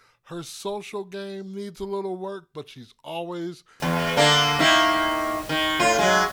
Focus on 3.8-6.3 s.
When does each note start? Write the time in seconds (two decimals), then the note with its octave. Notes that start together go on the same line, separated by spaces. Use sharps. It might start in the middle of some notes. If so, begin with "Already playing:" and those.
3.82 E2
4.17 D3 A#3 D4
4.59 D#3 A#3 E4
5.49 D#3
5.80 A2 F4
5.99 F#3 G#3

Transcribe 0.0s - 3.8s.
Her social game needs a little work, but she's always